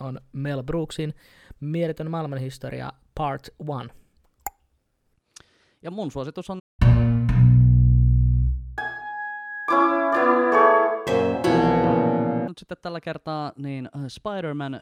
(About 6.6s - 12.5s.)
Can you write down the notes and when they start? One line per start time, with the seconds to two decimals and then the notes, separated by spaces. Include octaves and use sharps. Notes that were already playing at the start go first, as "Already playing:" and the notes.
6.81 A#2
7.29 B1
8.78 G#5
9.68 C#4 E4 D6
10.12 B3 E4 D5
10.52 A3 G#4 C#5
11.07 F#2 A#2 C5 E5 G#5
11.44 C2 B2 E3 F3 E4 C#5 B5
11.83 A#2 C#3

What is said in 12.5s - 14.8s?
nyt sitten tällä kertaa niin äh, Spider-Man